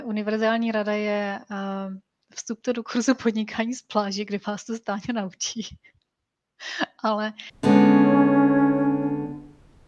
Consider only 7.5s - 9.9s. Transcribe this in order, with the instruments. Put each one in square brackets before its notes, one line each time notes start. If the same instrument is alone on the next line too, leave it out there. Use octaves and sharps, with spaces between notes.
[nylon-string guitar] D3 G#3 B3 [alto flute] C#4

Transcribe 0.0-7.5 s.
univerzální rada je vstupte do kurzu podnikání z pláže, kde vás to stáně naučí. Ale